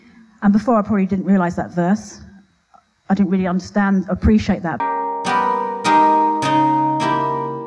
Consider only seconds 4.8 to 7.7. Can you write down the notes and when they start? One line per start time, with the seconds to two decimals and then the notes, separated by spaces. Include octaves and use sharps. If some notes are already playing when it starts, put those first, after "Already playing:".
Already playing: G#3 C#4 G4 A#4
5.25 G3 B3 G4 A#4
5.84 G#3 D#4 G4 A#4
6.42 C#3 G#3 D#4
7.00 A#3 E4 G4 A#4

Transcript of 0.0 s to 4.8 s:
And before I probably didn't realize that verse. I didn't really understand, appreciate that.